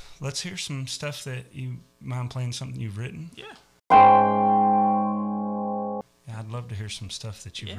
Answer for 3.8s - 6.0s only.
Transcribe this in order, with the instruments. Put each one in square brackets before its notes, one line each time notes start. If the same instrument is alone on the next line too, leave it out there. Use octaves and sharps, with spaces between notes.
[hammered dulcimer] G#2 C#4 G5 C6